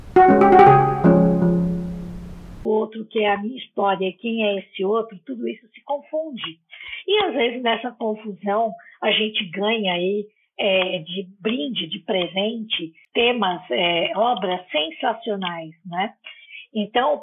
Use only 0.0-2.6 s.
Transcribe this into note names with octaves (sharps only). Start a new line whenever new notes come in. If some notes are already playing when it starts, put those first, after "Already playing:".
F#4
G#3 C#4
G4
F#4
G4
C#3 G#4
F3 G#3 C#4
F3